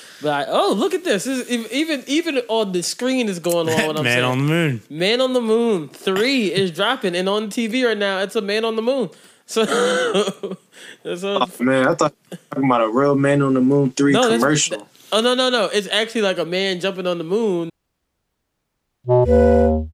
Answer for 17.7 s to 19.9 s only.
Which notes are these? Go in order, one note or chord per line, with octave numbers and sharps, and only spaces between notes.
B2
D#2 B4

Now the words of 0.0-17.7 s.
but I, oh look at this! this is, even even on the screen is going on. What I'm Man saying. on the moon. Man on the Moon three is dropping, and on TV right now, it's a Man on the Moon. So, so Oh, man, I thought talking about a real Man on the Moon three No, commercial. Oh no no no! It's actually like a man jumping on the moon.